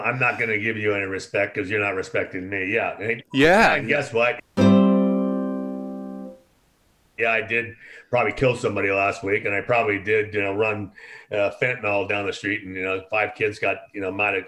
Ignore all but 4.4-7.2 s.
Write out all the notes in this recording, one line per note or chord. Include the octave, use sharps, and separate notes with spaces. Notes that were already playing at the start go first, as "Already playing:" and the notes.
G3 C4 E4 F4 C5